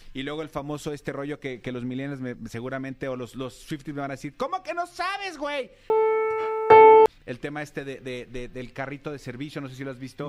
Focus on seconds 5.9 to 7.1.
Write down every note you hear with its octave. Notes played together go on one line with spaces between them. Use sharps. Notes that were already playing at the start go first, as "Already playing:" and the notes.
Already playing: A4
A4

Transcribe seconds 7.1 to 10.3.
El tema este de, de- de- del carrito de servicio, no sé si lo has visto.